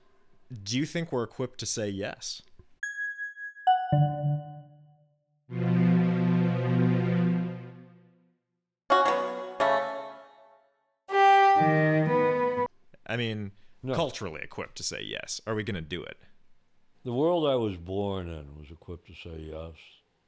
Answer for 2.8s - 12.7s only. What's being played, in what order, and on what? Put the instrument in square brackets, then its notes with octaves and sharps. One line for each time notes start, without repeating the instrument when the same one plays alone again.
[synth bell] G#6
F#5
D3
[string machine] B2 F3
[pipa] C#4 F#4
F#3 B3
C#3 A3
[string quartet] G4
D#3
B3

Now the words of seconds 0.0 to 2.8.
Do you think we're equipped to say yes?